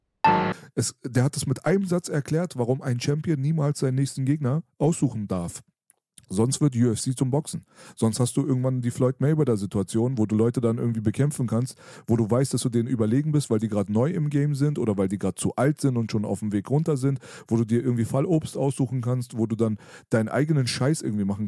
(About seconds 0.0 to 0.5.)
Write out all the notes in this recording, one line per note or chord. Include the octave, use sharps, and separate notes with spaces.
A1 G#2 D#3 F#3 A5